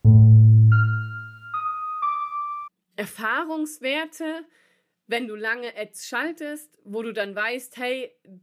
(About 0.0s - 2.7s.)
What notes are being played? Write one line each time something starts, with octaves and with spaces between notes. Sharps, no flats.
A2
F6
D#6
D6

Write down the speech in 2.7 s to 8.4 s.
Erfahrungswerte, wenn du lange Ads schaltest, wo du dann weißt, hey,